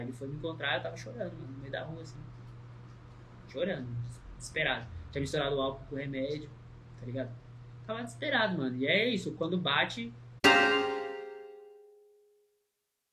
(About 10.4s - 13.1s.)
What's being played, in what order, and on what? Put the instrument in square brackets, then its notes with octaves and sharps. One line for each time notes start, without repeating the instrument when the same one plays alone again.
[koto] G4 G#4 C5 F5 A#5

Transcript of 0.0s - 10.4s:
Ele foi me encontrar, eu tava chorando, mano, no meio da rua, assim. Chorando, desesperado. Tinha misturado o álcool com o remédio, tá ligado? Tava desesperado, mano. E é isso, quando bate,